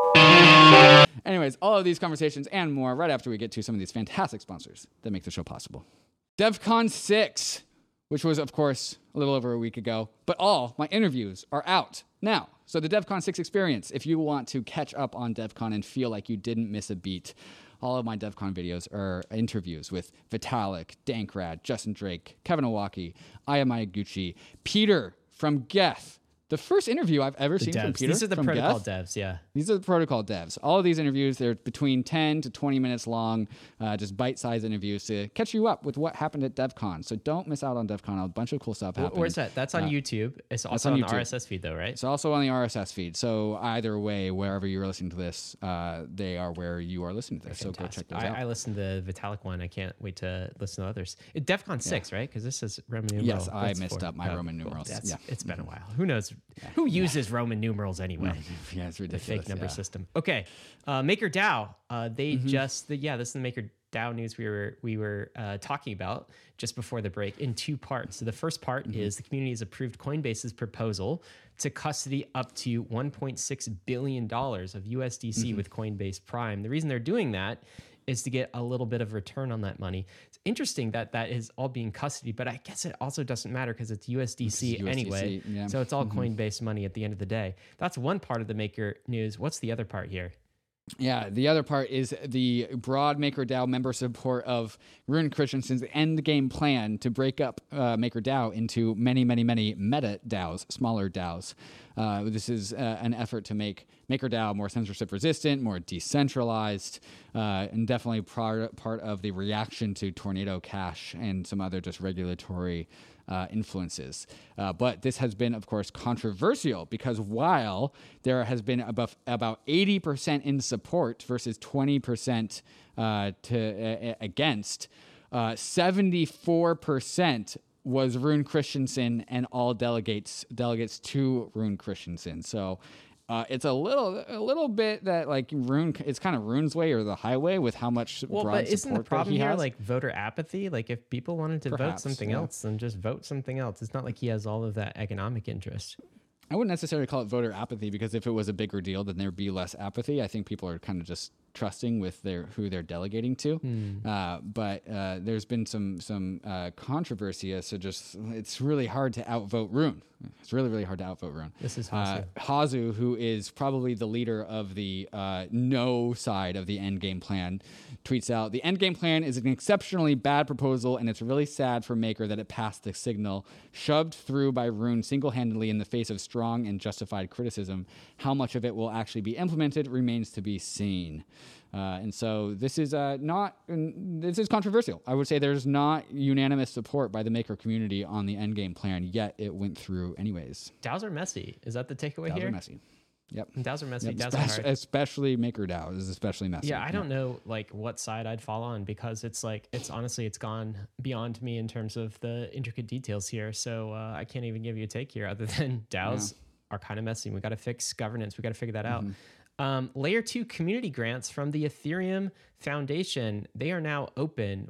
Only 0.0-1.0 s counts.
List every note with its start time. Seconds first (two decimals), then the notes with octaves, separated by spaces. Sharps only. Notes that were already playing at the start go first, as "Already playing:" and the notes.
Already playing: B4 D5 G#5 B5 D6
0.15 D#3
0.29 F3
0.44 D#3
0.71 D3 G4 C5 G5 D6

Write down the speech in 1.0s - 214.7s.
Anyways, all of these conversations and more right after we get to some of these fantastic sponsors that make the show possible. DevCon 6, which was, of course, a little over a week ago, but all my interviews are out now. So, the DevCon 6 experience, if you want to catch up on DevCon and feel like you didn't miss a beat, all of my DevCon videos are interviews with Vitalik, Dankrad, Justin Drake, Kevin Owocki, Aya Miyaguchi, Peter from Geth. The first interview I've ever seen from Devs. Peter These are the protocol Geth. devs. Yeah. These are the protocol devs. All of these interviews, they're between 10 to 20 minutes long, uh, just bite sized interviews to catch you up with what happened at DevCon. So don't miss out on DevCon. A bunch of cool stuff happened. Where's that? That's on YouTube. It's also on on, the RSS feed, though, right? It's also on the RSS feed. So either way, wherever you're listening to this, uh, they are where you are listening to this. So go check those I, out. I listened to the Vitalik one. I can't wait to listen to others. It, DEFCON 6, right? Because this is Roman numeral. Yes, I What's messed for? up my Oh, Roman numerals. That's- Yeah. It's been a while. Who knows? Who uses Roman numerals anyway? yeah, it's the fake number yeah. system. Okay, uh, Maker DAO. Uh, they Mm-hmm. just the, yeah, this is the Maker DAO news we were we were uh, talking about just before the break in two parts. So the first part Mm-hmm. is the community has approved Coinbase's proposal to custody up to 1.6 billion dollars of USDC Mm-hmm. with Coinbase Prime. The reason they're doing that is to get a little bit of return on that money. It's interesting that that is all being custody, but I guess it also doesn't matter because it's USDC, USDC, anyway. yeah. So it's all mm-hmm. Coinbase money at the end of the day. That's one part of the Maker news. What's the other part here? Yeah, the other part is the broad MakerDAO member support of Rune Christensen's end game plan to break up uh, MakerDAO into many, many, many meta DAOs, smaller DAOs. Uh, this is uh, an effort to make MakerDAO more censorship resistant, more decentralized, uh, and definitely part, part of the reaction to Tornado Cash and some other just regulatory uh, influences. Uh, but this has been, of course, controversial because while there has been about, about 80% in support versus 20% uh, to, uh, against, uh, 74% was Rune Christensen and all delegates delegates to Rune Christensen. So uh, it's a little a little bit that like Rune it's kind of Rune's way or the highway with how much Well, broad but isn't support the problem he here has. like voter apathy? Like if people wanted to vote something yeah. else, then just vote something else. It's not like he has all of that economic interest. I wouldn't necessarily call it voter apathy because if it was a bigger deal, then there'd be less apathy. I think people are kind of just trusting with their who they're delegating to. Hmm. Uh, but uh, there's been some some uh, controversy as to just it's really hard to outvote Rune. It's really really hard to outvote Rune. This is uh, Hasu, who is probably the leader of the uh, no side of the endgame plan, tweets out the endgame plan is an exceptionally bad proposal, and it's really sad for Maker that it passed the signal, shoved through by Rune single handedly in the face of strong and justified criticism. How much of it will actually be implemented remains to be seen. Uh, and so this is uh, not this is controversial. I would say there's not unanimous support by the maker community on the endgame plan, yet it went through anyways. DAOs are messy. Is that the takeaway DAOs here? are messy. Yep. DAOs are messy. Yep, DAOs are especially, hard. especially MakerDAO is especially messy. Yeah, I don't know like what side I'd fall on because it's like it's honestly it's gone beyond me in terms of the intricate details here. So uh, I can't even give you a take here other than DAOs are kind of messy. We got to fix governance. We got to figure that out. Um, layer two community grants from the Ethereum Foundation they are now open.